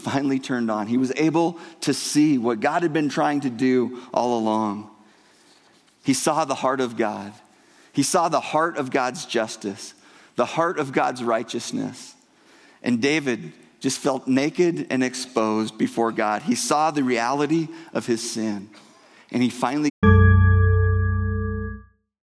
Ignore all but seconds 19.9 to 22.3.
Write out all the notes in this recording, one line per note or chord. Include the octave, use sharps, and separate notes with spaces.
B1 F#2 G#3 A4 D6 G#6